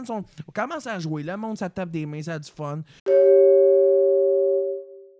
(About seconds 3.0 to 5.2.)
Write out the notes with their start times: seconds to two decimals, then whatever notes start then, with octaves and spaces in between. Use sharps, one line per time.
3.06 G4 C#5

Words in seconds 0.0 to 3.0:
sont- on commence à jouer. Là, le monde, ça tape des mains, ça a du fun.